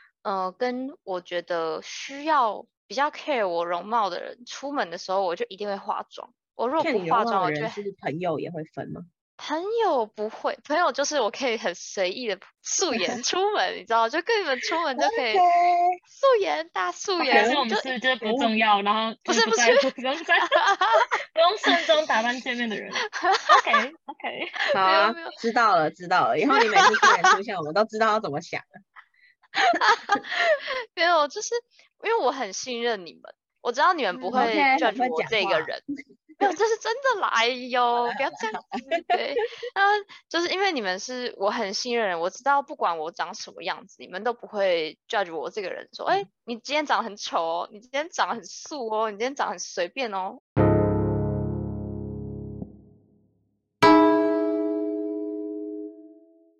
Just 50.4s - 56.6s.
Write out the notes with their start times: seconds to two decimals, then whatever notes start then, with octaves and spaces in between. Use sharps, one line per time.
50.57 C#2 G#2 F3 A4 D#5
53.82 D#4 E4 G#4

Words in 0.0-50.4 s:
呃跟我觉得需要比较 care 我容貌的人出门的时候，我就一定会化妆。我如果不化妆，我就会人是朋友也会分吗？朋友不会，朋友就是我可以很随意的 素颜出门，你知道，就跟你们出门就可以素颜大素可颜，是我们就是就是不重要，然后不是在乎不用在不用慎重打扮见面的人。OK OK，好知道了，知道了。以后你每次突然出现，我们都知道要怎么想了。没有，就是因为我很信任你们，我知道你们不嗯会会我这个人。没有，这是真的啦！哎呦，不要这样子。对，那就是因为你们是我很信任人，我知道不管我长什么样子，你们都不会 judge 我这个人，说，哎，你今天长得很丑哦，你今天长得很素哦，你今天长得很随便哦。